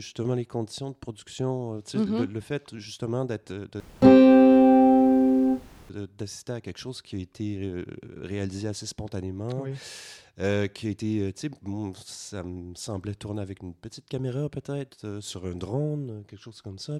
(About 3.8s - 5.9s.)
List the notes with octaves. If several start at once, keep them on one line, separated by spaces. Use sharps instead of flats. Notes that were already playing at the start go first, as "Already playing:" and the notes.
C4 G4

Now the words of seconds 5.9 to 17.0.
d'assister à quelque chose qui a été euh, réalisé assez spontanément, Oui. Euh, qui a été, euh, tu sais, bon, ça me semblait tourner avec une petite caméra peut-être, euh, sur un drone, quelque chose comme ça.